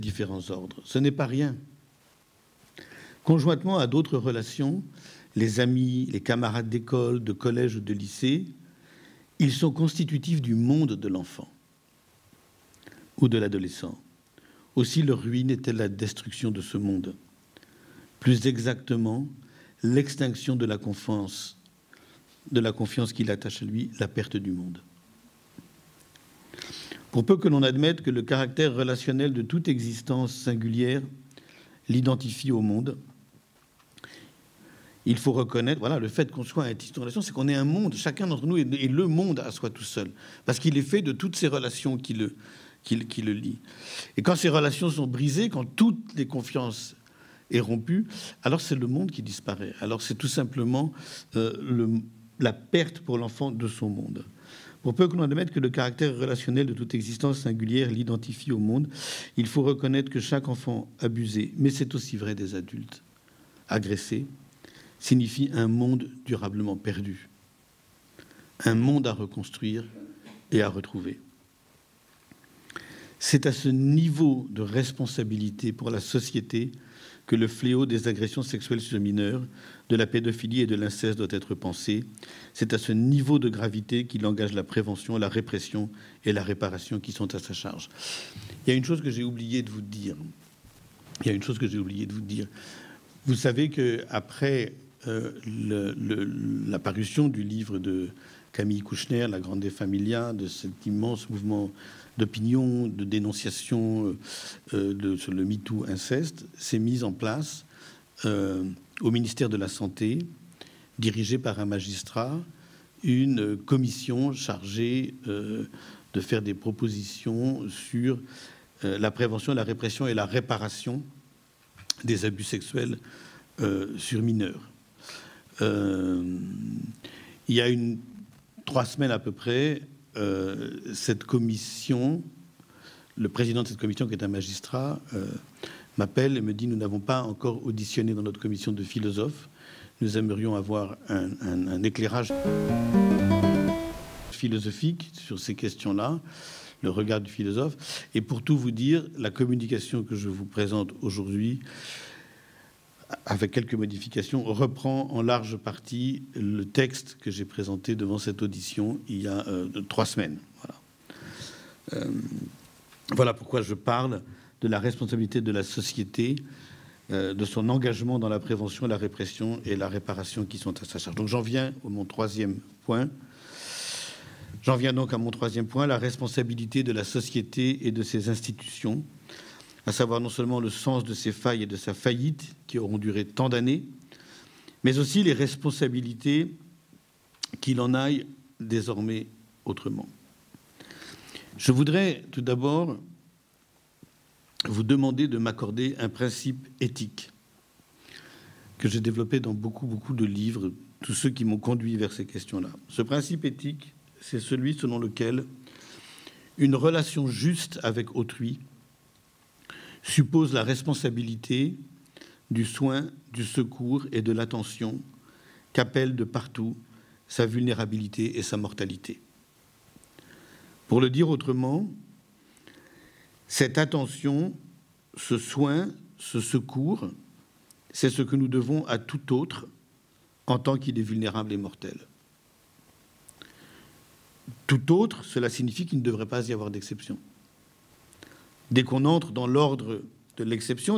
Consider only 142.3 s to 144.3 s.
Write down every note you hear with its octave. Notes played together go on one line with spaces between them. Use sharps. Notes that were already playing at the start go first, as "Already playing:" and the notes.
Already playing: C#4
D#3 G#3
A#2
G3 A#3
D#4
G2 D4
E4
D#3 G3 E4
D4
E4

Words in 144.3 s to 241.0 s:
philosophique sur ces questions-là, le regard du philosophe. Et pour tout vous dire, la communication que je vous présente aujourd'hui, avec quelques modifications, reprend en large partie le texte que j'ai présenté devant cette audition il y a euh, trois semaines. Euh, voilà pourquoi je parle de la responsabilité de la société, euh, de son engagement dans la prévention, la répression et la réparation qui sont à sa charge. Donc j'en viens au mon troisième point. J'en viens donc à mon troisième point, la responsabilité de la société et de ses institutions, à savoir non seulement le sens de ses failles et de sa faillite qui auront duré tant d'années, mais aussi les responsabilités qu'il en aille désormais autrement. Je voudrais tout d'abord vous demander de m'accorder un principe éthique que j'ai développé dans beaucoup, beaucoup de livres, tous ceux qui m'ont conduit vers ces questions-là. Ce principe éthique, c'est celui selon lequel une relation juste avec autrui suppose la responsabilité du soin, du secours et de l'attention qu'appelle de partout sa vulnérabilité et sa mortalité. Pour le dire autrement, cette attention, ce soin, ce secours, c'est ce que nous devons à tout autre en tant qu'il est vulnérable et mortel. Tout autre, cela signifie qu'il ne devrait pas y avoir d'exception. Dès qu'on entre dans l'ordre de l'exception,